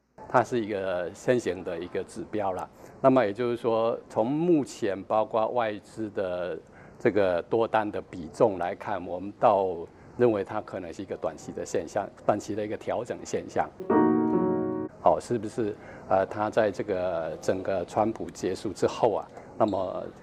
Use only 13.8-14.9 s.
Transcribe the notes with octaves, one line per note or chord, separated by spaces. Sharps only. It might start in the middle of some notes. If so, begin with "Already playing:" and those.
Already playing: F#3
A#3 D#4 F#4
F#3